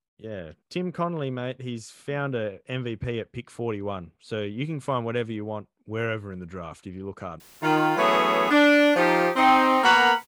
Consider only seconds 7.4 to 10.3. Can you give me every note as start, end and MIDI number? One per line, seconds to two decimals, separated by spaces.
7.62 7.95 51
7.62 7.95 65
7.97 8.48 52
7.97 8.48 54
7.97 8.48 57
7.97 8.48 59
7.97 8.48 61
7.97 8.48 68
8.51 8.91 62
8.96 9.29 53
8.96 9.29 63
8.96 9.29 67
9.36 9.78 60
9.36 9.78 63
9.83 10.12 58
9.83 10.12 59
9.83 10.12 70
9.83 10.12 78
9.83 10.12 82
9.83 10.12 83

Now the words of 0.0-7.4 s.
Yeah. Tim Connelly, mate, he's found a MVP at pick 41. So you can find whatever you want wherever in the draft if you look hard